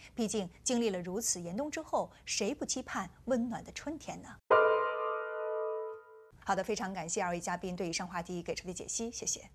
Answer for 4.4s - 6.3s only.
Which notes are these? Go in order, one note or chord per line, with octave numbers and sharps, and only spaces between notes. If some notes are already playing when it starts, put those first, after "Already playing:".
A4 B4 D#5 C6 D6 F6